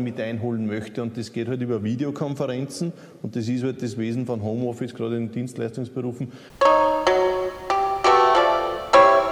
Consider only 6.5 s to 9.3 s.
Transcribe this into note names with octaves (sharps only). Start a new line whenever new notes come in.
D#4 C#5
F#3
G4
A3 B3 F#4 G4
F3 A3 D5
G3 C4 E4 C#5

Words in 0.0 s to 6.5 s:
mit einholen möchte. Und das geht halt über Videokonferenzen. Und das ist halt das Wesen von Homeoffice, gerade in Dienstleistungsberufen,